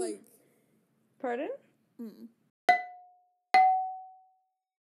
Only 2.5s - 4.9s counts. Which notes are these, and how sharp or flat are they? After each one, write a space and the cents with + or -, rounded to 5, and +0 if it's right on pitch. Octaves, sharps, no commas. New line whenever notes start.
F#5 -40
F#5 +25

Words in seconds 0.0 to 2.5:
like pardon?